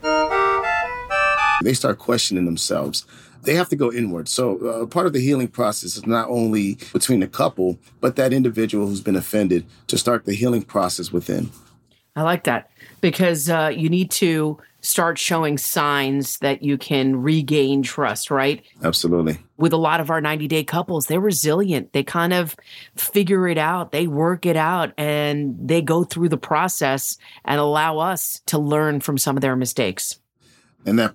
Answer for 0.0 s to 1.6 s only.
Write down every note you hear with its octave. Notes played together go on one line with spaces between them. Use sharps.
D#4 A#4 F6
G4 A#4 E5 F#5
E5 F5 A5
B4
D5 G5 E6
G#5 A5 D6 D#6 F#6